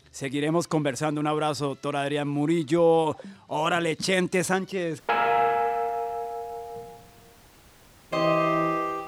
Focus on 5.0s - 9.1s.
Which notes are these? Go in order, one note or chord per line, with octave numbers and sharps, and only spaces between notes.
A#4 F5 G#5 E6
E3 G4 C5 D#5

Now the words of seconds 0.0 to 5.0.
Seguiremos conversando. Un abrazo, doctor Adrián Murillo. Órale, Chente Sánchez.